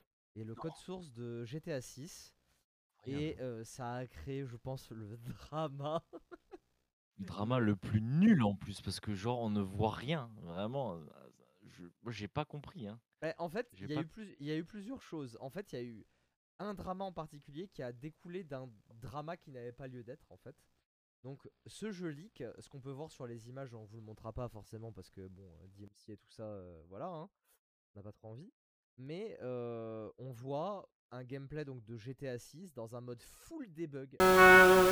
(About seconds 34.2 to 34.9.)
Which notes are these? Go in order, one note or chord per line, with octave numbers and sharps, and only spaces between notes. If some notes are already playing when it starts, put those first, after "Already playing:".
Already playing: F#3
F#4